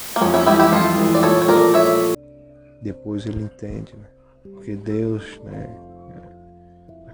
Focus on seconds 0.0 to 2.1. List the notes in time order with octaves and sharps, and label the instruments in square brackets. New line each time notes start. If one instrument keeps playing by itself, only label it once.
[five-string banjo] A#3
[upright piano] F2 [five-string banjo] C#4
[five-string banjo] C#4 E4
[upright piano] E3 G3 [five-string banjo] E4 G4
[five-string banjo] E4 G4
[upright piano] F2 [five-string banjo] F4 A4
[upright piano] E3 G3
[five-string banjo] D5
[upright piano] A#2 [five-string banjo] A4 C#5
[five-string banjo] C#5
[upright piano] F3 A3 [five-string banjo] A#4 D5
[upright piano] A#2 [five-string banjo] C#5 E5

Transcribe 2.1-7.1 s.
depois ele entende, né? porque Deus, né, para